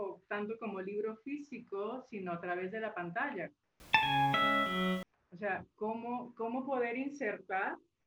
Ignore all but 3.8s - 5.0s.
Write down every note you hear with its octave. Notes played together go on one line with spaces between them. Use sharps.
A5
C#3 G#5
G#3 C#4 E5
F#3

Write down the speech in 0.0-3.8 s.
tanto como libro físico, sino a través de la pantalla.